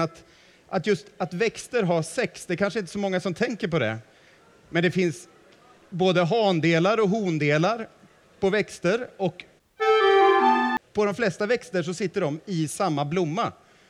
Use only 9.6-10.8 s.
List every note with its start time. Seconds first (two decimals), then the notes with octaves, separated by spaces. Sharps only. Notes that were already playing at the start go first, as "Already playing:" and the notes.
9.81 A4 G5
10.00 G4
10.21 F4
10.40 B3 A5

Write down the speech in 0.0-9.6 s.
att, att just att växter har sex. Det är kanske inte så många som tänker på det. Men det finns både handelar och hondelar på växter och